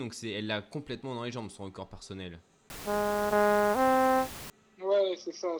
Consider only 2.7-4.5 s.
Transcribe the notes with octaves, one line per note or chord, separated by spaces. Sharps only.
G#3
G#3
C4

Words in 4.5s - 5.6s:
Ouais, c'est ça.